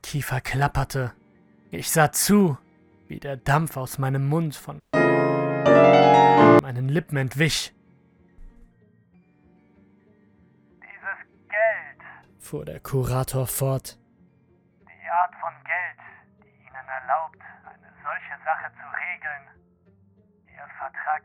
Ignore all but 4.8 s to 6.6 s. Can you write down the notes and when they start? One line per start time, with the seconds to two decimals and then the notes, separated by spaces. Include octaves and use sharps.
4.93 C#3 E3 A3 C4 F4 D#5
5.66 C#3 F#3 A#3 D4 D5
5.75 E5
5.84 F5
5.93 F#5
6.02 G#5
6.14 A#5
6.37 A#2 F3 A3 D4 C6